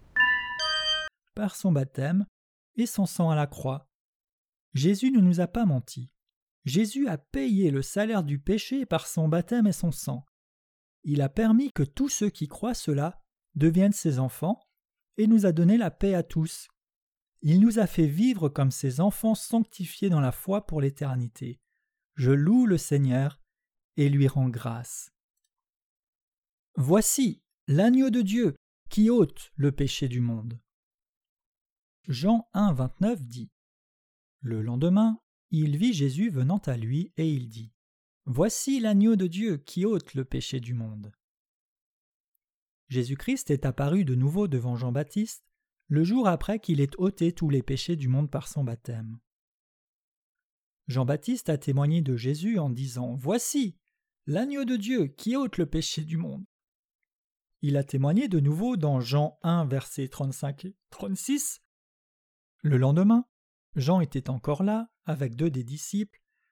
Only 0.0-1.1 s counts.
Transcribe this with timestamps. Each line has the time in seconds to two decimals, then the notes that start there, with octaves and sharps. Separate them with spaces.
0.16 B5 A6 F7
0.59 D#5 G6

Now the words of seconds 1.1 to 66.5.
par son baptême son sang à la croix. Jésus ne nous a pas menti. Jésus a payé le salaire du péché par son baptême et son sang. Il a permis que tous ceux qui croient cela deviennent ses enfants et nous a donné la paix à tous. Il nous a fait vivre comme ses enfants sanctifiés dans la foi pour l'éternité. Je loue le Seigneur et lui rends grâce. Voici l'agneau de Dieu qui ôte le péché du monde. Jean 1, 29 dit Le lendemain, il vit Jésus venant à lui et il dit Voici l'agneau de Dieu qui ôte le péché du monde. Jésus-Christ est apparu de nouveau devant Jean-Baptiste le jour après qu'il ait ôté tous les péchés du monde par son baptême. Jean-Baptiste a témoigné de Jésus en disant Voici l'agneau de Dieu qui ôte le péché du monde. Il a témoigné de nouveau dans Jean 1, versets 35 et 36 le lendemain, Jean était encore là, avec deux des disciples,